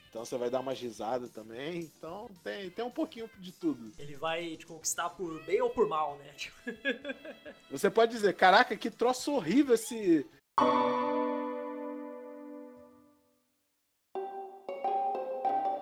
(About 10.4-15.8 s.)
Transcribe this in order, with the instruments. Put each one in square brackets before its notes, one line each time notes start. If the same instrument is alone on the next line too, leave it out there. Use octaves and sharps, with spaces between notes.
[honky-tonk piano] B3 D4 D#5 A5 B5 C#6
[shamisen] G4
C#5
G#4 G5
C5
C#3 D#4 G5
D5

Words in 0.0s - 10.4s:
Então você vai dar umas risadas também. Então tem, tem um pouquinho de tudo. Ele vai te conquistar por bem ou por mal, né? Você pode dizer, caraca, que troço horrível esse.